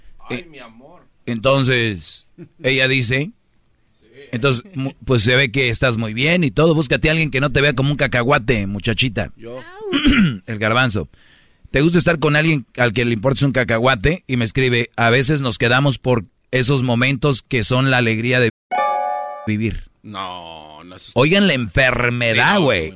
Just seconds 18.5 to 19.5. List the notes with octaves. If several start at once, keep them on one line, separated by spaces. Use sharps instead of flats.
D5 F#5 G#5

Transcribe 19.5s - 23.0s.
vivir. No, no es... Oigan la enfermedad, güey.